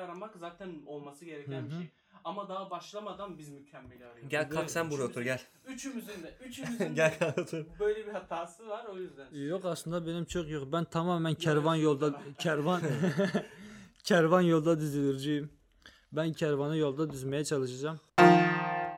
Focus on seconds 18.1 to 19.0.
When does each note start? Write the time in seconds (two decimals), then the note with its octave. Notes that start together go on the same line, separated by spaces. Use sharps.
18.18 D#3 F3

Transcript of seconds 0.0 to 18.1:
aramak zaten olması gereken Hı bir şey. Ama daha başlamadan biz mükemmeli arıyoruz. Gel kalk sen buraya otur gel. Üçümüzün de üçümüzün de gel kalk otur. böyle bir hatası var o yüzden. Yok aslında benim çok yok. Ben tamamen kervan yolda kervan kervan yolda dizilirciyim. Ben kervanı yolda düzmeye çalışacağım.